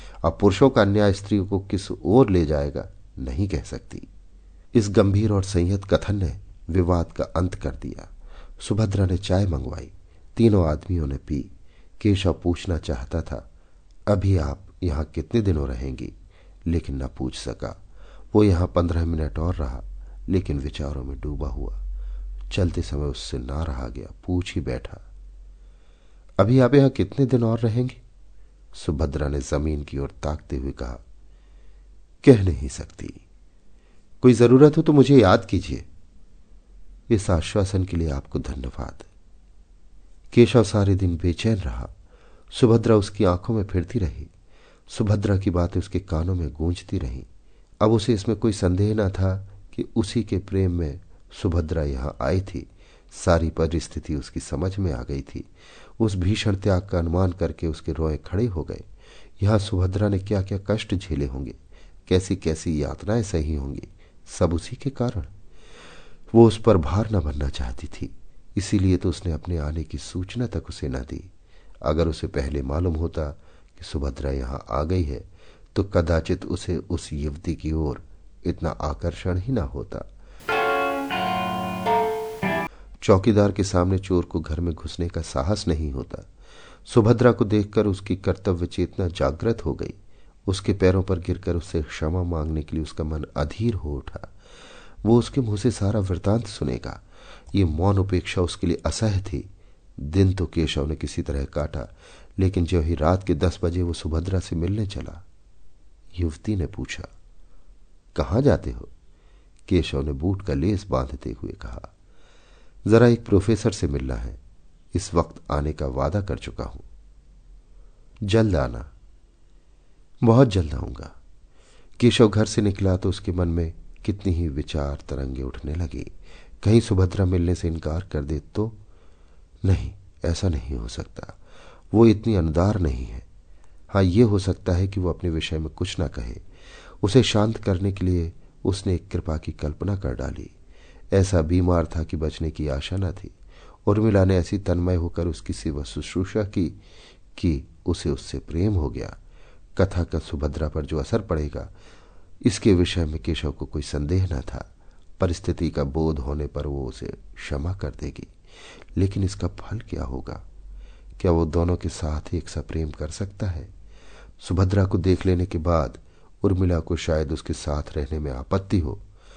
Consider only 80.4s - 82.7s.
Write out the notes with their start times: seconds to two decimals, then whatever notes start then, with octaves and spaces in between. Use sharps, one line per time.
80.49 C#4 F4 F#4 A4 G5 F6
81.11 F#2 A2 F4 F#5
81.86 A4 F5 A#5
82.43 E2 G3 D4 E4